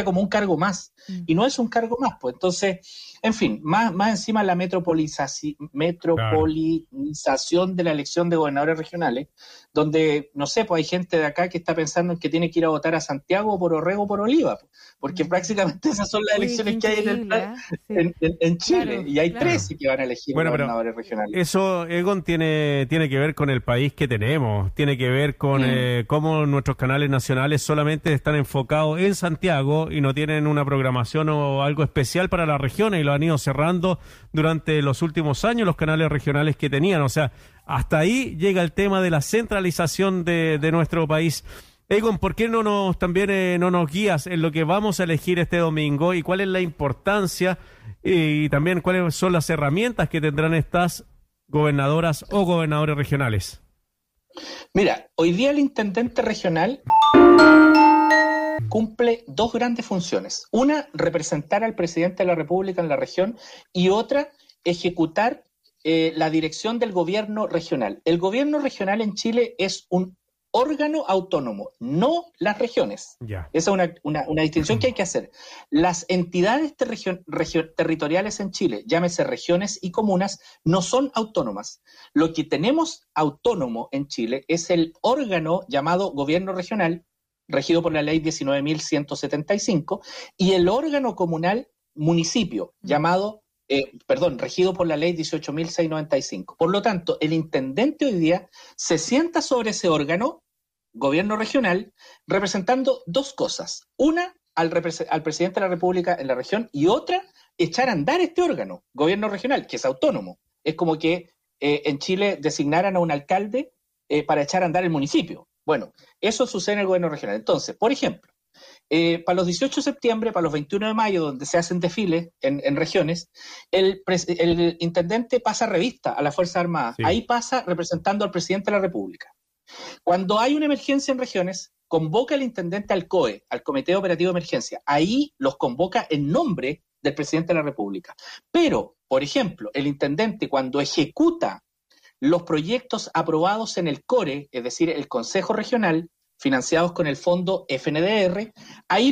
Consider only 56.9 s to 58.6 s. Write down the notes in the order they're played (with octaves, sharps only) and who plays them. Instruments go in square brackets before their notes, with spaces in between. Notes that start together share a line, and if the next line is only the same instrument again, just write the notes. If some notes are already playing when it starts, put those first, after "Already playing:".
Already playing: [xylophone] A5
D6
[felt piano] D4 F4
[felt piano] D#4 [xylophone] F6
[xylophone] A5
D#5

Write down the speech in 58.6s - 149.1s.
cumple dos grandes funciones. Una, representar al presidente de la República en la región y otra, ejecutar eh, la dirección del gobierno regional. El gobierno regional en Chile es un órgano autónomo, no las regiones. Esa es una, distinción que hay que hacer. Las entidades territoriales en Chile, llámese regiones y comunas, no son autónomas. Lo que tenemos autónomo en Chile es el órgano llamado gobierno regional, regido por la ley 19.175, y el órgano comunal municipio, llamado eh, perdón, regido por la ley 18.695. Por lo tanto, el intendente hoy día se sienta sobre ese órgano, gobierno regional, representando dos cosas. Una, al, al presidente de la República en la región y otra, echar a andar este órgano, gobierno regional, que es autónomo. Es como que eh, en Chile designaran a un alcalde eh, para echar a andar el municipio. Bueno, eso sucede en el gobierno regional. Entonces, por ejemplo, eh, para los 18 de septiembre, para los 21 de mayo, donde se hacen desfiles en, regiones, el, intendente pasa revista a la Fuerza Armada. Ahí pasa representando al presidente de la República. Cuando hay una emergencia en regiones, convoca el intendente al COE, al Comité Operativo de Emergencia. Ahí los convoca en nombre del presidente de la República. Pero, por ejemplo, el intendente cuando ejecuta los proyectos aprobados en el CORE, es decir, el Consejo Regional, financiados con el fondo FNDR, ahí